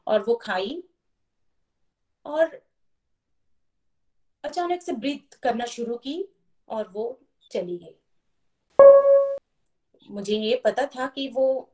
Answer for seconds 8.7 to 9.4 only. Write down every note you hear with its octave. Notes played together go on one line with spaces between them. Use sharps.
C#5